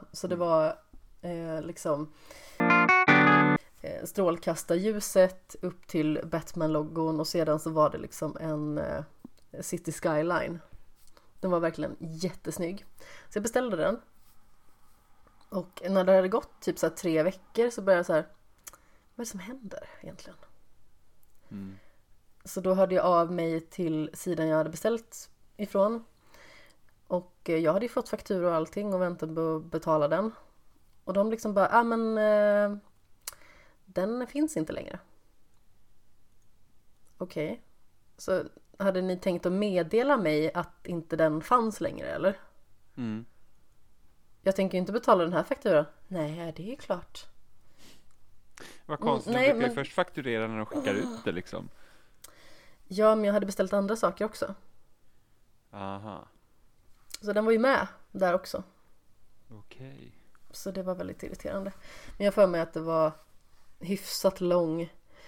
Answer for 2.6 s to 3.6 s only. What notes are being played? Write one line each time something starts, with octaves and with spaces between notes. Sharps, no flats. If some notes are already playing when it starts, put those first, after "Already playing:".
Already playing: F3 A#3 D4
F4
F#4
D3 F#3 B3 D4 G4
G#4